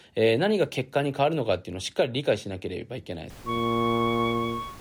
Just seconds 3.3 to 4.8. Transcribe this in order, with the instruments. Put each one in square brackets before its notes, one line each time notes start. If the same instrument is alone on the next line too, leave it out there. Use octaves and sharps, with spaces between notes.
[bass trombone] A#2 [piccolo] C#6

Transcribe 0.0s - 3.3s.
えー、何が結果に変わるのかっていうのをしっかり理解しなければいけない。